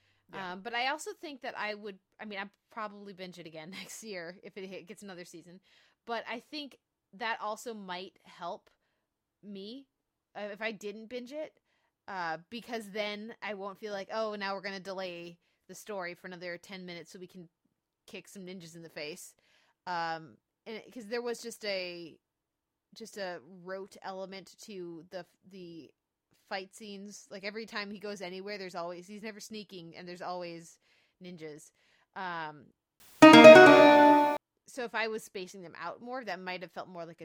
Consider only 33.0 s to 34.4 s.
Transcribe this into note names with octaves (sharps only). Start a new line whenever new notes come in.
D#4
A#3
D#5
F#4
D4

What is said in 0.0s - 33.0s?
Yeah. Um, but I also think that I would. I mean, I'd probably binge it again next year if it gets another season. But I think that also might help me uh, if I didn't binge it, uh, because then I won't feel like, oh, now we're gonna delay the story for another ten minutes so we can kick some ninjas in the face. Um, and because there was just a just a rote element to the the fight scenes. Like every time he goes anywhere, there's always he's never sneaking, and there's always ninjas. Um,